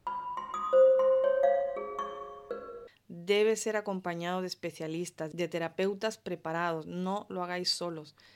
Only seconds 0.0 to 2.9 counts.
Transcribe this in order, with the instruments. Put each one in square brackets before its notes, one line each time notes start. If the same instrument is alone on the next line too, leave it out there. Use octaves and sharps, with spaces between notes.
[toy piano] B5
C6
D#6
C5
C6
C#5
F5
G#4
C#6
A#4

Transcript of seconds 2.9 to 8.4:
debe ser acompañado de especialistas, de terapeutas preparados. No lo hagáis solos.